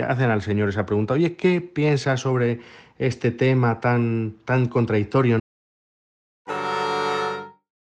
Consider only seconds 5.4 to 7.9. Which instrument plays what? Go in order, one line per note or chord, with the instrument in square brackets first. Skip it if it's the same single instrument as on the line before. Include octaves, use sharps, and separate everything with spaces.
[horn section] G2 D3 F#3 A4 A#4